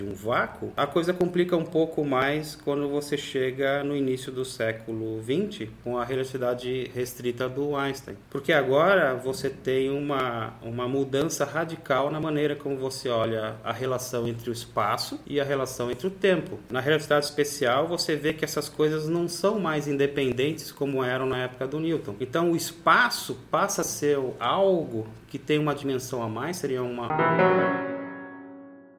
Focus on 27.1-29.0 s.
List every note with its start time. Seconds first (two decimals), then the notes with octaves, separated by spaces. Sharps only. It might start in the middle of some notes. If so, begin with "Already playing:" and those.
Already playing: D#3
27.19 E3
27.39 F#3
27.58 C#4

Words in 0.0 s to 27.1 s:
um vácuo, a coisa complica um pouco mais quando você chega no início do século XX com a relatividade restrita do Einstein. Porque agora você tem uma, uma mudança radical na maneira como você olha a relação entre o espaço e a relação entre o tempo. Na relatividade especial você vê que essas coisas não são mais independentes como eram na época do Newton. Então o espaço passa a ser algo que tem uma dimensão a mais, seria uma,